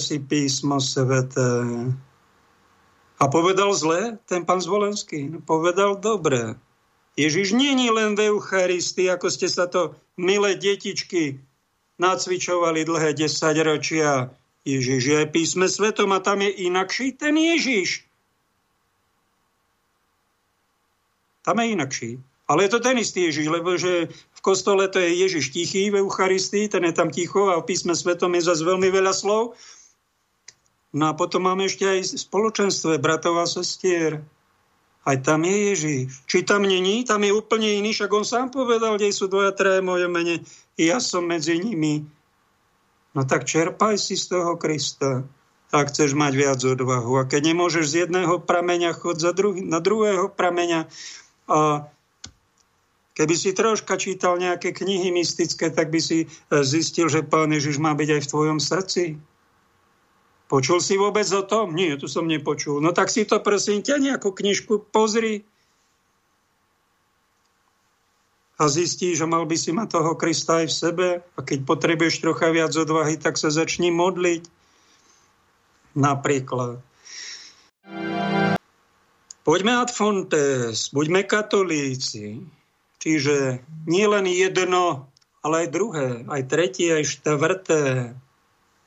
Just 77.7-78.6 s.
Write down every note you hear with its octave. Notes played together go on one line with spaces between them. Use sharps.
A2 E3 G3 F5 G5